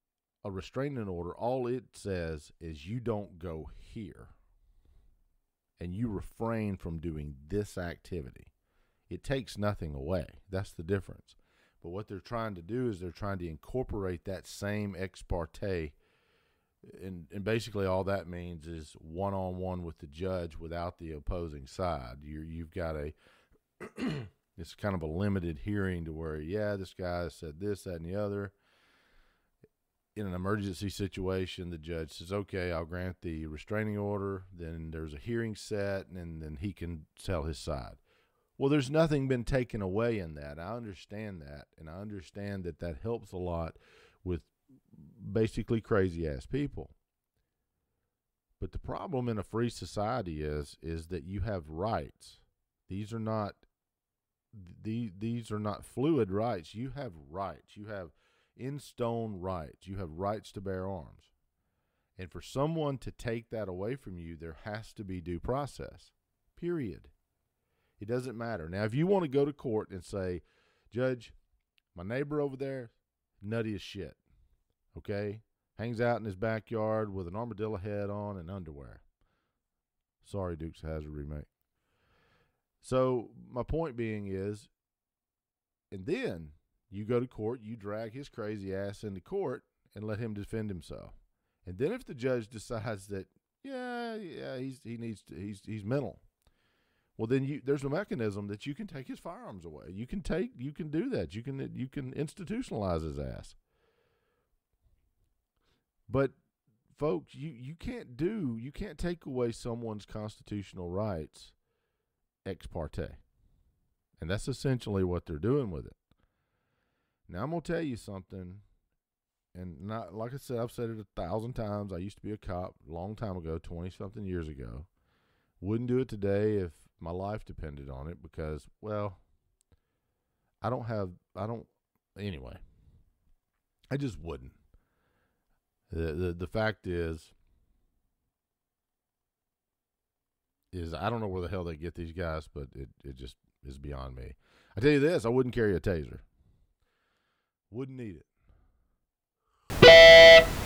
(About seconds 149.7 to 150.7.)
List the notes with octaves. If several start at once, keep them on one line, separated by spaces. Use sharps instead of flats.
B4 E5